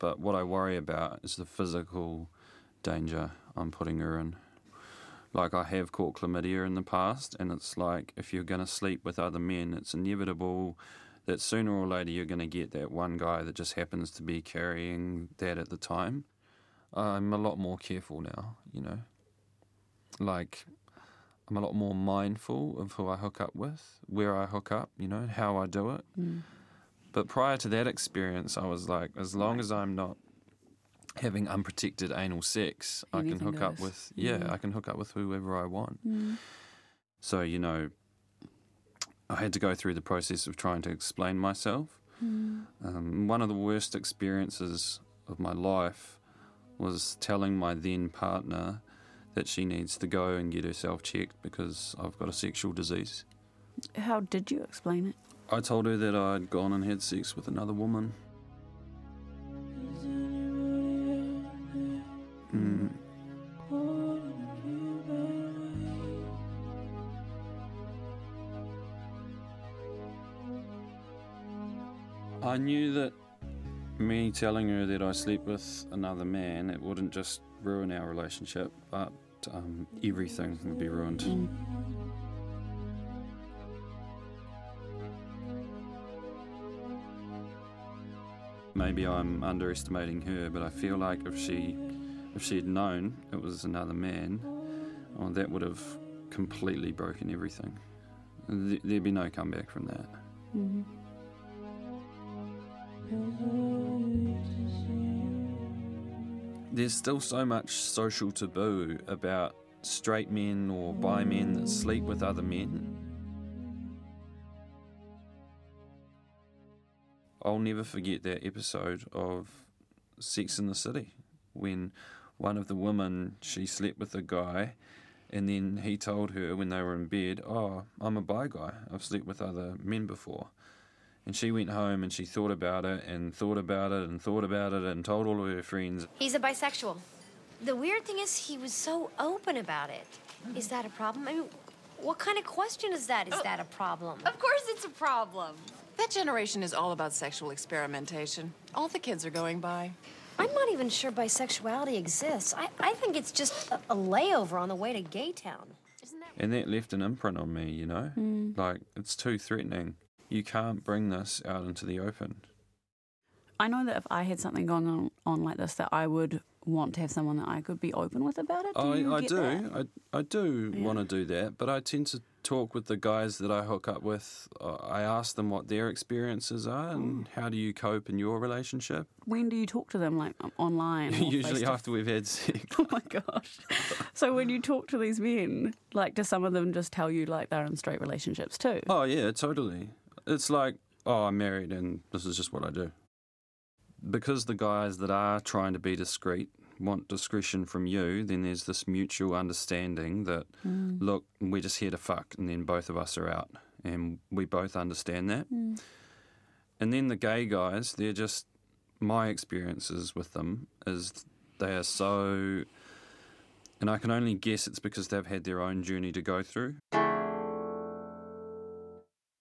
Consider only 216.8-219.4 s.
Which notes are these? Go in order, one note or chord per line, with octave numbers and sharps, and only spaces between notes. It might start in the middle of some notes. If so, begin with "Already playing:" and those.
F2 D3 A3 E4 G#4